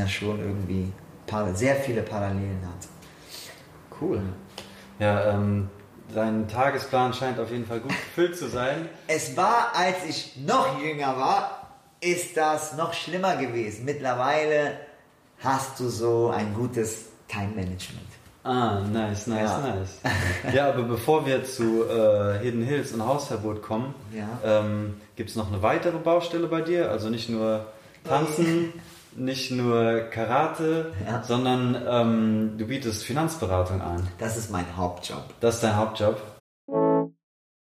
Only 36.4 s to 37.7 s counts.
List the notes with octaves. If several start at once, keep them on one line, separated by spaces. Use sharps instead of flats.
E3 A3 C#4